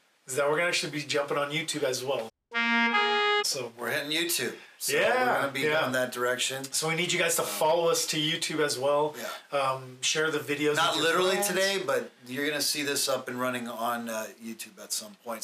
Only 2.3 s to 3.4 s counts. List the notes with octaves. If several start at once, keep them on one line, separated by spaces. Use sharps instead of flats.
A#3
G#4